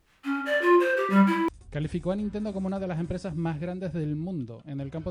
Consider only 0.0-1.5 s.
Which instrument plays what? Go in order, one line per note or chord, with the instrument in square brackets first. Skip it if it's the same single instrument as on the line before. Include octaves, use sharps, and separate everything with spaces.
[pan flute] C#4
D5
F4
C5
G4
G3
E4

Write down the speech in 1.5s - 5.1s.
calificó a Nintendo como una de las empresas más grandes del mundo en el campo